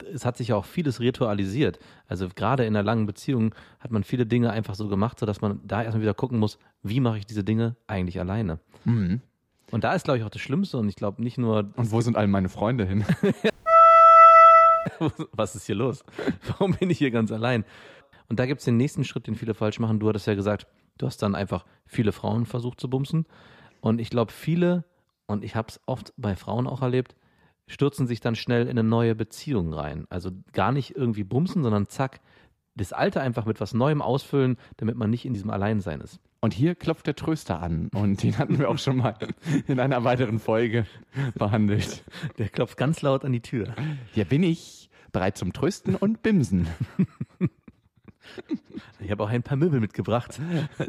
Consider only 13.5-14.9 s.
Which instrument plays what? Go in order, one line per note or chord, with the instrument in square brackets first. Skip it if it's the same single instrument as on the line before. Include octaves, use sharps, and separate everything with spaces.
[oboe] E5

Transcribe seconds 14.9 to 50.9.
was ist hier los? Warum bin ich hier ganz allein? Und da gibt's den nächsten Schritt, den viele falsch machen. Du hattest ja gesagt, du hast dann einfach viele Frauen versucht zu bumsen. Und ich glaube, viele, und ich habe es oft bei Frauen auch erlebt, stürzen sich dann schnell in eine neue Beziehung rein. Also gar nicht irgendwie bumsen, sondern zack, das Alte einfach mit was Neuem ausfüllen, damit man nicht in diesem Alleinsein ist. Und hier klopft der Tröster an und den hatten wir auch schon mal in einer weiteren Folge behandelt. Der klopft ganz laut an die Tür. Hier bin ich, bereit zum Trösten und Bimsen. Ich habe auch ein paar Möbel mitgebracht.